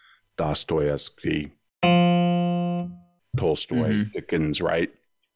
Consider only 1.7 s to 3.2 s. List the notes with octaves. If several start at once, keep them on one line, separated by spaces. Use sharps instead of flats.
F3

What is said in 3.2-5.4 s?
Tolstoy, mm-hmm. Dickens, right?